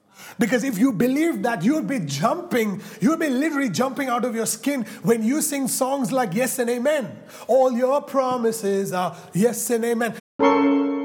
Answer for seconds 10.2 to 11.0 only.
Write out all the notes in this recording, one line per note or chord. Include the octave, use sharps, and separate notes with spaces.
C#4 A4 A#4 C6 C#6